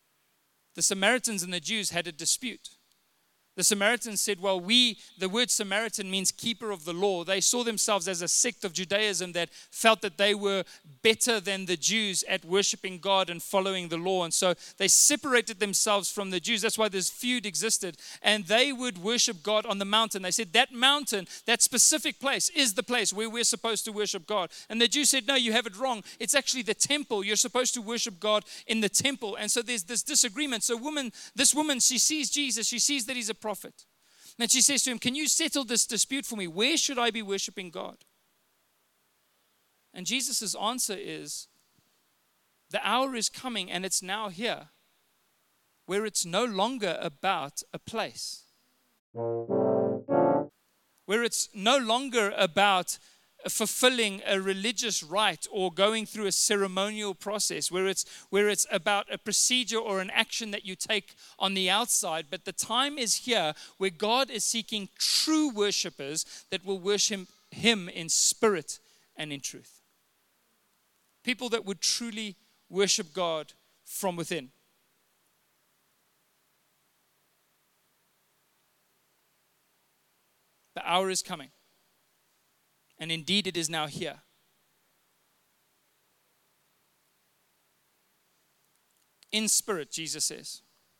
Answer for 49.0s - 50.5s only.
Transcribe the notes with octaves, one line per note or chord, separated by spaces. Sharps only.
A#2
A2 C3 G3
G2 A#2 D3 E3 F3 C#4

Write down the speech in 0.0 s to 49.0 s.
The Samaritans and the Jews had a dispute. The Samaritans said, Well, we, the word Samaritan means keeper of the law. They saw themselves as a sect of Judaism that felt that they were better than the Jews at worshiping God and following the law. And so they separated themselves from the Jews. That's why this feud existed. And they would worship God on the mountain. They said, That mountain, that specific place, is the place where we're supposed to worship God. And the Jews said, No, you have it wrong. It's actually the temple. You're supposed to worship God in the temple. And so there's this disagreement. So, woman, this woman, she sees Jesus, she sees that he's a prophet. And she says to him, Can you settle this dispute for me? Where should I be worshiping God? And Jesus' answer is, The hour is coming and it's now here where it's no longer about a place,